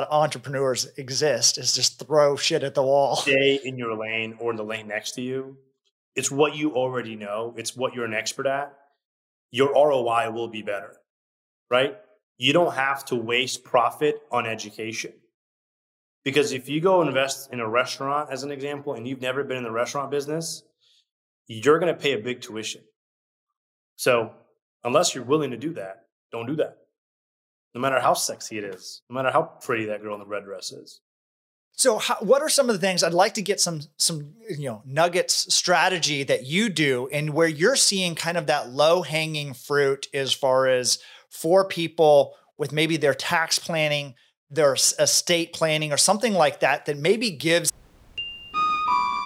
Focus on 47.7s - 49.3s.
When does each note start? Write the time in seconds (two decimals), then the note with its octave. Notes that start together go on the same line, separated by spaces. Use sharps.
48.18 F7
48.55 D#6
48.88 B5 C#6 D6